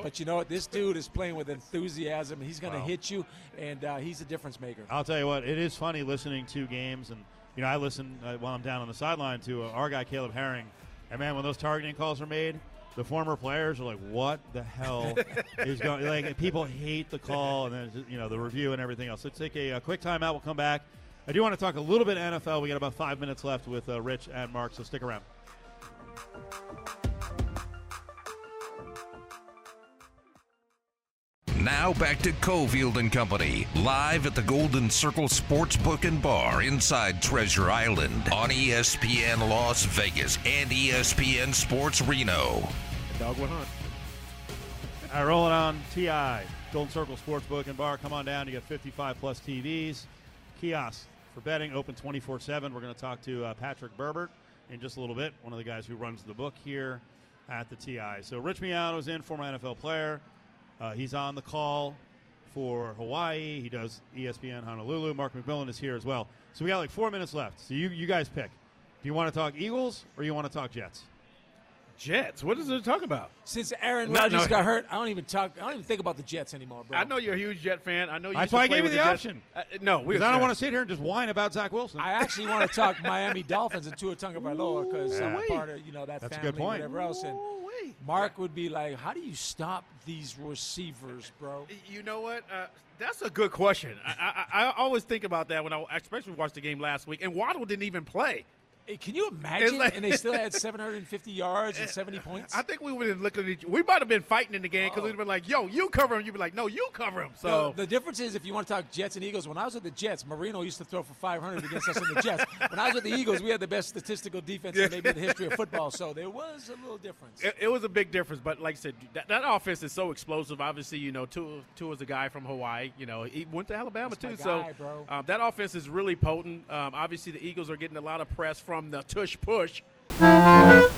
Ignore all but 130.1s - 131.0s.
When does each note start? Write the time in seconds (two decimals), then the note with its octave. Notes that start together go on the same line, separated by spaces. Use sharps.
130.21 F3 E4
130.45 F4
130.53 F#2
130.68 B4